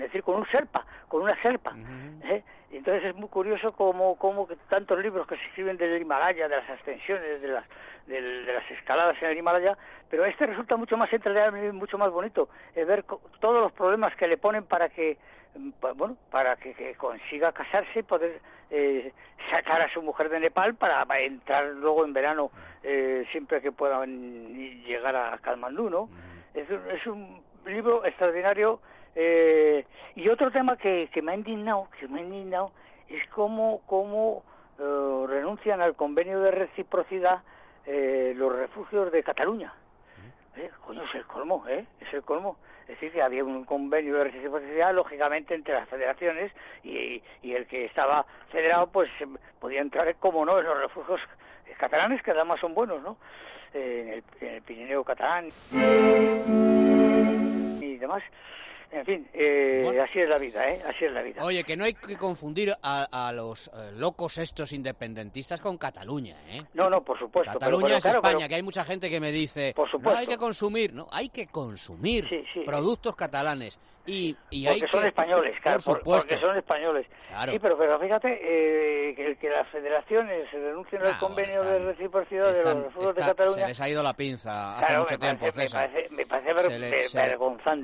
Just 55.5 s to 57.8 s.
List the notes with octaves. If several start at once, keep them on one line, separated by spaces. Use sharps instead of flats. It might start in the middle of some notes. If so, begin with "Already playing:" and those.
A3 C4 A4 A#4 C5
A3 C#4 F#4